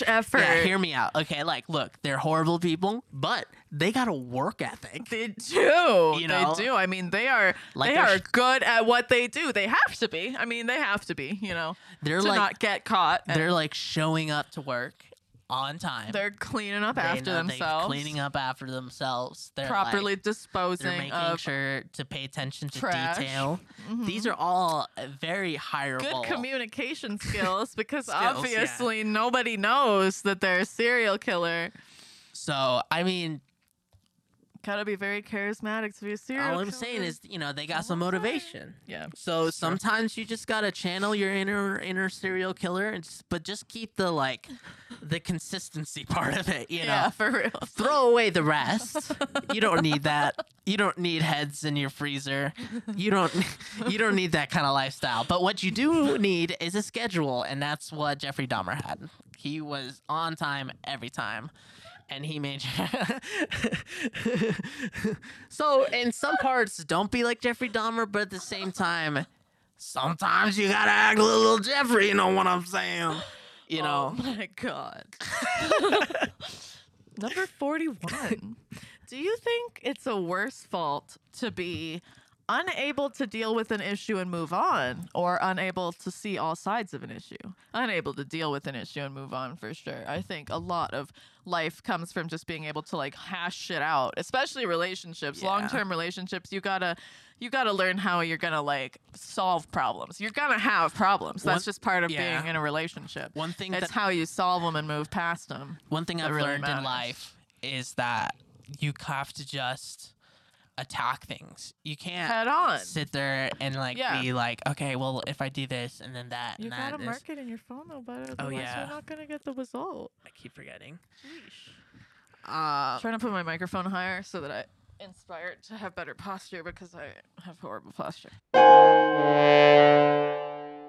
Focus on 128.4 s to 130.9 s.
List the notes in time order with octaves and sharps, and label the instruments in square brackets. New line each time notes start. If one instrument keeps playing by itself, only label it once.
[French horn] D#3 [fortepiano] C5 F#5 G#5
[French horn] D3